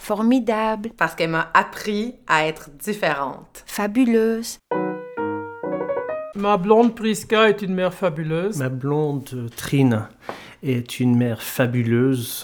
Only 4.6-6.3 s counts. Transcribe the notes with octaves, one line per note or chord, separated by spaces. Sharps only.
D#3 F#3 B4
G#2 A#4
D#3 F#3 C#4 B4
C#5
B4
C#5
B4
D#5